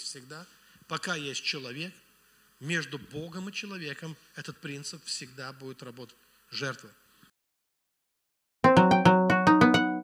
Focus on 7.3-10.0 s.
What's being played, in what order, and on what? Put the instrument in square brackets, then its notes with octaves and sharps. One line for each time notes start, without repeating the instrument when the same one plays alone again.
[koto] C4
F#3
G5
F#3
F#4
D#4
B3
F#5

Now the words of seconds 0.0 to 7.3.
всегда, пока есть человек, между Богом и человеком этот принцип всегда будет работать. Жертвы.